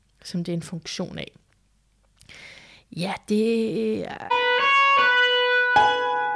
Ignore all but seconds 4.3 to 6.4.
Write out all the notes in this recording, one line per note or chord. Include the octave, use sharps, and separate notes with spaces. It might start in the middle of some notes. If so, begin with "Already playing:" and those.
Already playing: B4 A#5
C#5
B4
G#5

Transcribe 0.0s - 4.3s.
som det er en funktion af. Ja, det